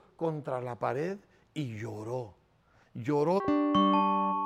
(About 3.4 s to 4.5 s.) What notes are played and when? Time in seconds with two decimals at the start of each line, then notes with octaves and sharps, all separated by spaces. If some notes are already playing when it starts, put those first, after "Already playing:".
Already playing: G4 C#6
3.48 D4
3.75 G3 C#6
3.93 A5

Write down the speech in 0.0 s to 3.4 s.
contra la pared y lloró. Lloró